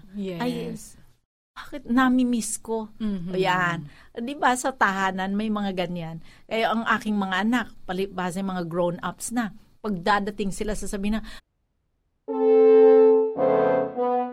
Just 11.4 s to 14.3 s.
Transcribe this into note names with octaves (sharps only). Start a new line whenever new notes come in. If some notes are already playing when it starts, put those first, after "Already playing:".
C4 A4
F2 C#3 A3 B3 C5
B3